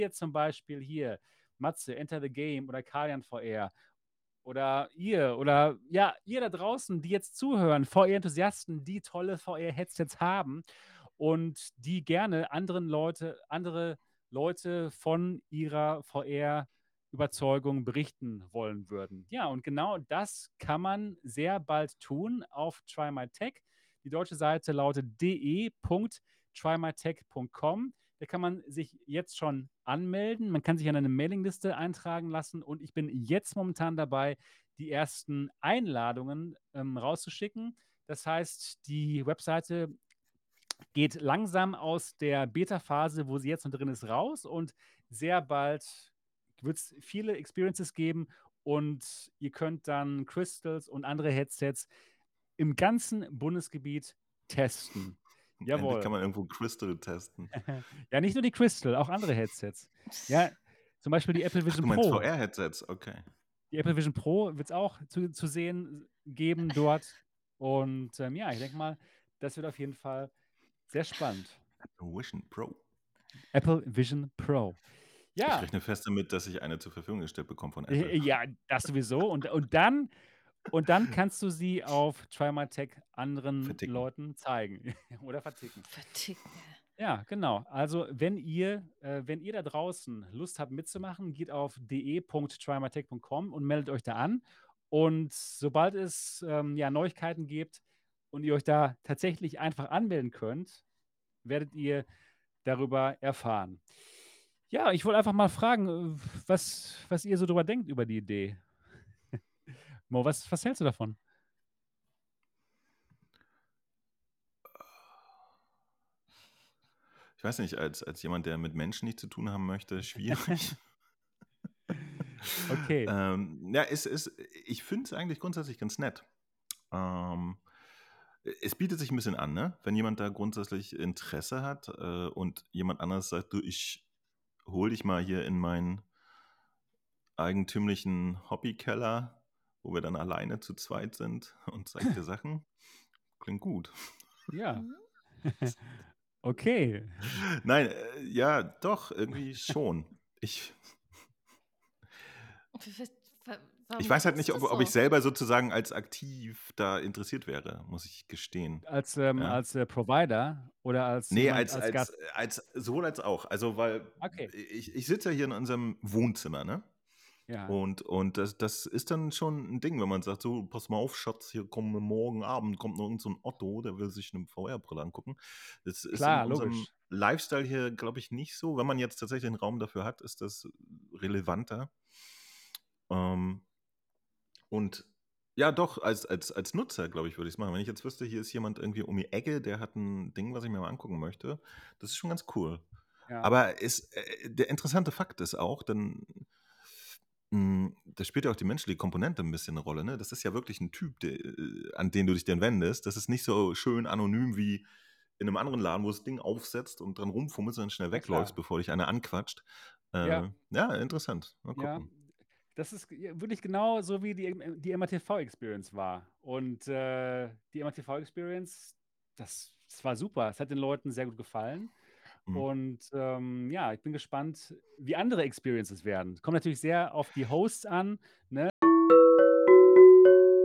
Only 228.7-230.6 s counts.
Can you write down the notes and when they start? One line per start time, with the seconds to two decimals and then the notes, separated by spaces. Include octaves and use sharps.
228.82 E4 C#6
229.10 B4 E6
229.39 C#5
229.68 F#4
229.96 F#4
230.25 C#5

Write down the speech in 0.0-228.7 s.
jetzt zum Beispiel hier Matze, Enter the Game oder Kalian VR oder ihr oder ja, ihr da draußen, die jetzt zuhören, VR-Enthusiasten, die tolle VR-Headsets haben und die gerne anderen Leute, andere Leute von ihrer VR Überzeugung berichten wollen würden. Ja, und genau das kann man sehr bald tun auf Try My Tech. Die deutsche Seite lautet de.trymytech.com. Da kann man sich jetzt schon anmelden. Man kann sich an eine Mailingliste eintragen lassen und ich bin jetzt momentan dabei, die ersten Einladungen ähm, rauszuschicken. Das heißt, die Webseite geht langsam aus der Beta-Phase, wo sie jetzt noch drin ist, raus und sehr bald wird es viele Experiences geben und ihr könnt dann Crystals und andere Headsets im ganzen Bundesgebiet testen. Jawohl. Endlich kann man irgendwo Crystal testen. ja, nicht nur die Crystal, auch andere Headsets. Ja, zum Beispiel die Apple Vision Ach, du Pro. VR-Headsets, okay. Die Apple Vision Pro wird es auch zu, zu sehen geben dort. Und ähm, ja, ich denke mal, das wird auf jeden Fall sehr spannend. Apple Vision Pro. Apple Vision Pro. Ich Ja, rechne fest damit, dass ich eine zur Verfügung gestellt bekomme von Apple. äh, ja, das sowieso. Und, und dann. Und dann kannst du sie auf Try My Tech anderen Verticken. Leuten zeigen oder verticken. Verticken. Ja, genau. Also, wenn ihr, äh, wenn ihr da draußen Lust habt mitzumachen, geht auf de.trymytech.com und meldet euch da an. Und sobald es ähm, ja, Neuigkeiten gibt und ihr euch da tatsächlich einfach anmelden könnt, werdet ihr darüber erfahren. Ja, ich wollte einfach mal fragen, äh, was, was ihr so drüber denkt über die Idee. Mo, was, was hältst du davon? Ich weiß nicht, als, als jemand, der mit Menschen nichts zu tun haben möchte, schwierig. Okay. ähm, ja, es ist, ich finde es eigentlich grundsätzlich ganz nett. Ähm, es bietet sich ein bisschen an, ne? Wenn jemand da grundsätzlich Interesse hat äh, und jemand anderes sagt, du, ich hol dich mal hier in meinen eigentümlichen Hobbykeller, wo wir dann alleine zu zweit sind und zeig dir Sachen. Klingt gut. Ja. Okay. Nein, äh, ja, doch, irgendwie schon. Ich, ich weiß halt nicht, ob, ob ich selber sozusagen als aktiv da interessiert wäre, muss ich gestehen. Als, ähm, Ja. als äh, Provider oder als, Nee, jemand- als, als, Gast? als, sowohl als auch. Also, weil Okay. ich, ich sitze ja hier in unserem Wohnzimmer, ne? Ja. Und, und das, das ist dann schon ein Ding, wenn man sagt, so, pass mal auf, Schatz, hier kommt morgen Abend, kommt noch irgend so ein Otto, der will sich eine VR-Brille angucken. Das ist Klar, in unserem logisch. Lifestyle hier, glaube ich, nicht so. Wenn man jetzt tatsächlich einen Raum dafür hat, ist das relevanter. Ähm, und ja, doch, als, als, als Nutzer, glaube ich, würde ich es machen. Wenn ich jetzt wüsste, hier ist jemand irgendwie um die Ecke, der hat ein Ding, was ich mir mal angucken möchte, das ist schon ganz cool. ja. Aber es, äh, der interessante Fakt ist auch, denn mh, da spielt ja auch die menschliche Komponente ein bisschen eine Rolle. Ne? Das ist ja wirklich ein Typ, der, äh, an den du dich denn wendest. Das ist nicht so schön anonym wie in einem anderen Laden, wo das Ding aufsetzt und dran rumfummelst und dann schnell Ja, wegläufst, klar. bevor dich einer anquatscht. Äh, Ja. ja. interessant. Mal Ja, gucken. das ist wirklich genau so, wie die, die MATV-Experience war. Und äh, die MATV-Experience, das, das war super. Es hat den Leuten sehr gut gefallen. Mhm. Und ähm, ja, ich bin gespannt, wie andere Experiences werden. Kommt natürlich sehr auf die Hosts an. Ne?